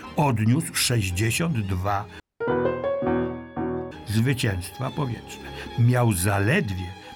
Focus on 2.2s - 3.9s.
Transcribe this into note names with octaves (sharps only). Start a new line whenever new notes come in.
A#4
E2 B2 B4
C5
C#5
E2 B2
E2 B2